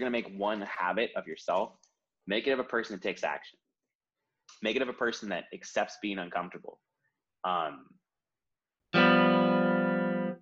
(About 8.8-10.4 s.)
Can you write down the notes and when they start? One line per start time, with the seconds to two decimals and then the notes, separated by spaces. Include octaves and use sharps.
8.94 F3 G3 B3